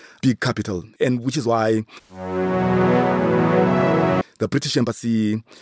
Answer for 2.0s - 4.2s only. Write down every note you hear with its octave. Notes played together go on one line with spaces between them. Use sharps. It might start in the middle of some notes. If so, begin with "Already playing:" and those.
F#2 F#3
E2 B2 F#3
E2 B2 F#3 B3
A2 E3
E2 B2 F#3 B4
F#2 C#3 E3 E5
F#2 F#3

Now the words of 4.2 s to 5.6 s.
the British embassy,